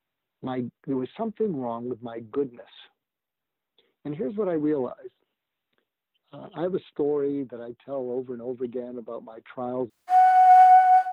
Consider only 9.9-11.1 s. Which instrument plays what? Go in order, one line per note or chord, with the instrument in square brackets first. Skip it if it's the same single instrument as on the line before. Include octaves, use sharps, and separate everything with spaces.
[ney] F#5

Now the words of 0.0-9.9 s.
my there was something wrong with my goodness. And here's what I realized. Uh, I have a story that I tell over and over again about my trials